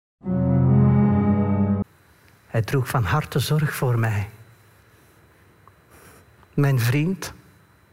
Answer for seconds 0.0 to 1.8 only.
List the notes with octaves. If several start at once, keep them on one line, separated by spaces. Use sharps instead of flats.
F2 C3 F#3
G#3
G2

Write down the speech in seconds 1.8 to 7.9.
Hij droeg van harte zorg voor mij. Mijn vriend,